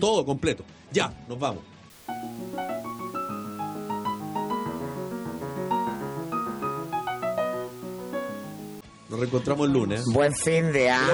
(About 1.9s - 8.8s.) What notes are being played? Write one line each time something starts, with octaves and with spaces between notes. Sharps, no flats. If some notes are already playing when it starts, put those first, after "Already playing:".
A#2 F#5
A#2
F#3
C#4 F#5
A#2 E5
A#2 C#6
F#3 C#6
C#4 E6
G#2 D#6
G#2
D#3 G#5
G#3
G#2 A#5
G#2 B5
D#3
G#3 A#5
A#3 B5
E2
C#3
F#3
A#3
E2
C#3
F#3
A#3 A#5
C#2
C#3
E3
A#3 D#6
C#2
C#3 D#6
E3
B2 G#5
B2 F#5
F#3 E5
B3 D#5
B2
B2
F#3
B3
C#4 C#5
G#2
D#3
G#3